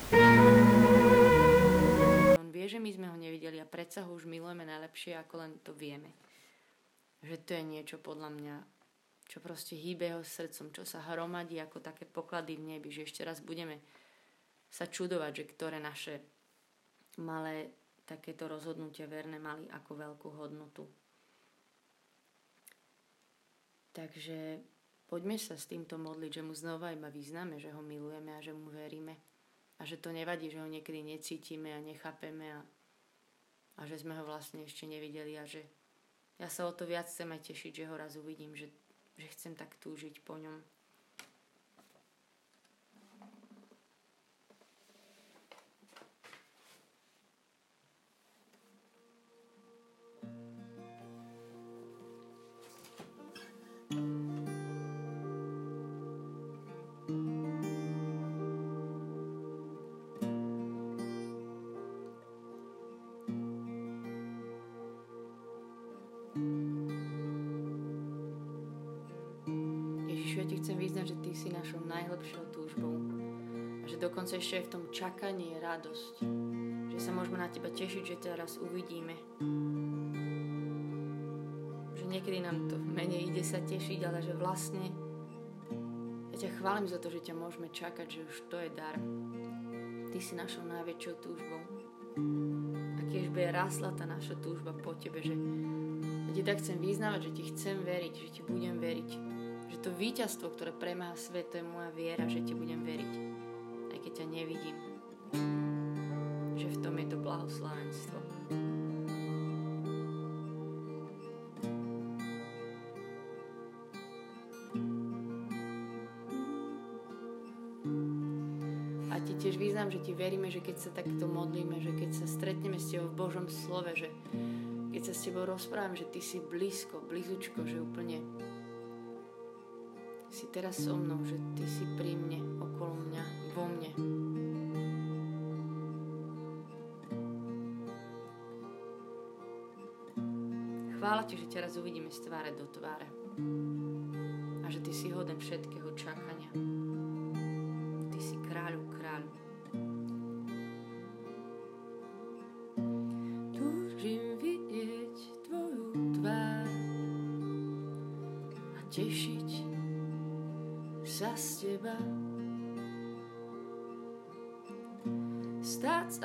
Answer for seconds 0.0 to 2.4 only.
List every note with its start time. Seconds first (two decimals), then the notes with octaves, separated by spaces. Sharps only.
0.12 A#2 G#3 A#4
0.43 B4
1.35 D#2 D#3 F#3
1.97 C#5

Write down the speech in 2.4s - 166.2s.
on vie, že my sme ho nevideli a predsa ho už milujeme najlepšie, ako len to vieme. Že to je niečo podľa mňa čo proste hýbe jeho srdcom, čo sa hromadí ako také poklady v nebi, že ešte raz budeme sa čudovať, že ktoré naše malé takéto rozhodnutia verné mali ako veľkú hodnotu. Takže poďme sa s týmto modliť, že mu znova iba vyznáme, že ho milujeme a že mu veríme. A že to nevadí, že ho niekedy necítime a nechápeme a, a že sme ho vlastne ešte nevideli a že ja sa o to viac chcem aj tešiť, že ho raz uvidím, že že chcem tak túžiť po ňom. Si našou najlepšou túžbou. A že dokonca ešte aj v tom čakaní je radosť. Že sa môžeme na teba tešiť, že teraz uvidíme. Že niekedy nám to menej ide sa tešiť, ale že vlastne ja ťa chválim za to, že ťa môžeme čakať, že už to je dar. Ty si našou najväčšou túžbou. A keď bude rásla tá naša túžba po tebe, že ja ti tak chcem vyznávať, že ti chcem veriť, že ti budem veriť, že to víťazstvo, ktoré premáha svet, to je moja viera, že ti budem veriť, aj keď ťa nevidím. Že v tom je to blahoslavenstvo. A ti tiež význam, že ti veríme, že keď sa takto modlíme, že keď sa stretneme s tebou v Božom slove, že keď sa s tebou rozprávam, že ty si blízko, blízučko, že úplne si teraz so mnou, že ty si pri mne, okolo mňa, vo mne. Chvála ti, že ťa raz uvidíme z tváre do tváre a že ty si hoden všetkého čakania. S